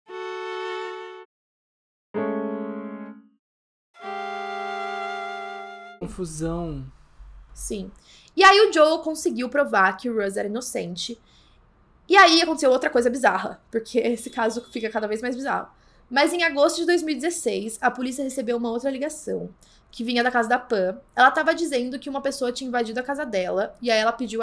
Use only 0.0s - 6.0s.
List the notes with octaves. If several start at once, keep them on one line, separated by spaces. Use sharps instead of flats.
F#4 A4
G#3 A3 C#4
G#3 G4 F5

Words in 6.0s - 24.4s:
confusão. Sim. E aí o Joe conseguiu provar que o Russ era inocente. E aí aconteceu outra coisa bizarra, porque esse caso fica cada vez mais bizarro. Mas em agosto de 2016, a polícia recebeu uma outra ligação, que vinha da casa da Pam. Ela estava dizendo que uma pessoa tinha invadido a casa dela, e aí ela pediu